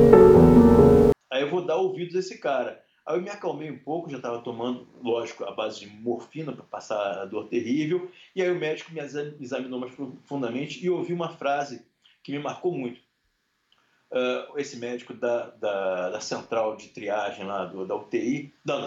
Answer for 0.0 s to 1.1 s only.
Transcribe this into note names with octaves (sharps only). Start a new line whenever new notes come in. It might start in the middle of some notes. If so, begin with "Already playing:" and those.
Already playing: E2 C#3 A#3 A#4
F#3 A4
E2
A#3
C#3